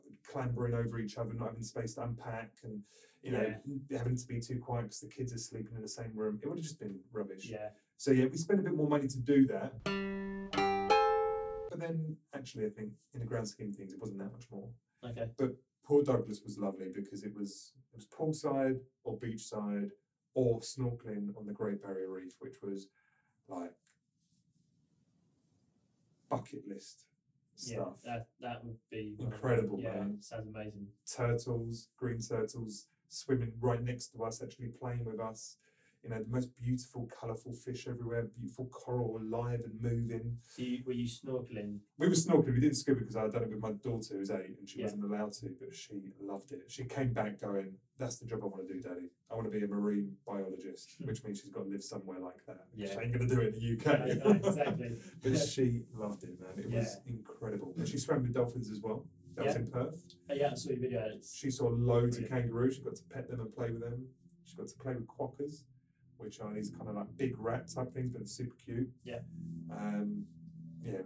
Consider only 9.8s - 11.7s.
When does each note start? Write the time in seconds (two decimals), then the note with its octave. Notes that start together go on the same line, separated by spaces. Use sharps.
9.86 G3
10.53 G2 G4
10.90 A4 C5 G#5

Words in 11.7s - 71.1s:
but then actually, I think in the grand scheme of things, it wasn't that much more. okay, But Port Douglas was lovely because it was it was poolside or beachside or snorkeling on the Great Barrier Reef, which was like bucket list stuff. yeah. That that would be Incredible, Yeah, man. sounds amazing. Turtles, green turtles swimming right next to us, actually playing with us. You know, the most beautiful, colourful fish everywhere, beautiful coral alive and moving. So you, were you snorkeling? We were snorkeling. We didn't scuba because I'd done it with my daughter who's eight and she Yeah. wasn't allowed to, but she loved it. She came back going, "That's the job I want to do, Daddy. I want to be a marine biologist," hmm. which means she's got to live somewhere like that. Yeah. She ain't going to do it in the UK. I exactly. but she loved it, man. It was incredible. And she swam with dolphins as well. That was in Perth. Oh, yeah, I saw your video. It's, She saw loads Brilliant. of kangaroos. She got to pet them and play with them. She got to play with quokkas, which are these kind of like big rat type things, but super cute. Yeah. Um, yeah,